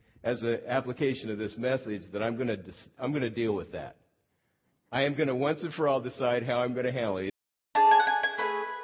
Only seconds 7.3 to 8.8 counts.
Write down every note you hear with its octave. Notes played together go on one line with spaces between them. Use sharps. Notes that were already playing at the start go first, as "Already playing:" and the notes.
D4 G#4 A5
G#5
F#5
G#5
G#5
A3 E4 G#4 B4